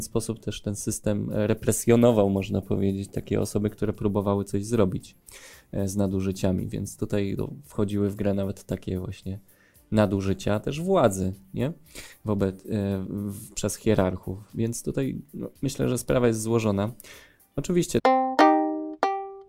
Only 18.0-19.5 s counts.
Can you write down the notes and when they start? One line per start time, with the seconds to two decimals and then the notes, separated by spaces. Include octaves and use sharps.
18.05 C4
18.39 D#4 G4
19.03 G4